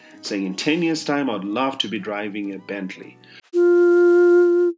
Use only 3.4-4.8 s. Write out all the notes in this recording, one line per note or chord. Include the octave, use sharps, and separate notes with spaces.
F4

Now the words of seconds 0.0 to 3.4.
saying in 10 years' time, I'd love to be driving a Bentley.